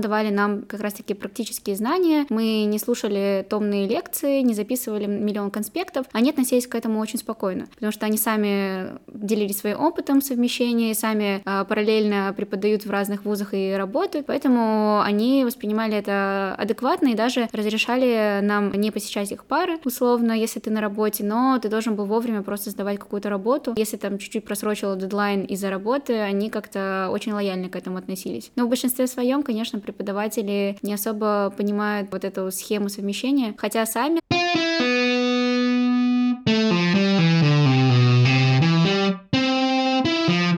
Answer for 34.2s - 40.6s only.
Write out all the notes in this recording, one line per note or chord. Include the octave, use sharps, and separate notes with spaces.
F4
E4
B3
A3
F3
G3
E3
D3
C3
B2
C3
E3
G3
C4
E4
F3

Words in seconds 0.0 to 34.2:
давали нам как раз-таки практические знания. Мы не слушали томные лекции, не записывали миллион конспектов. Они относились к этому очень спокойно, потому что они сами делились своим опытом совмещения, сами э, параллельно преподают в разных вузах и работают, поэтому они воспринимали это адекватно и даже разрешали нам не посещать их пары, условно, если ты на работе, но ты должен был вовремя просто сдавать какую-то работу. Если там чуть-чуть просрочил дедлайн из-за работы, они как-то очень лояльно к этому относились. Но в большинстве своем, конечно, преподаватели не особо понимают вот эту схему совмещения, хотя сами